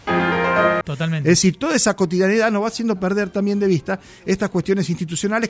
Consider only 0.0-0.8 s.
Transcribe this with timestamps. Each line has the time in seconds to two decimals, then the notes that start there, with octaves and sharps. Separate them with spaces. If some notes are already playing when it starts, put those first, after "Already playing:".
0.07 F2 F3 G#3 G#4
0.20 F4
0.32 A#4
0.44 C5
0.56 F3 G#3 D#5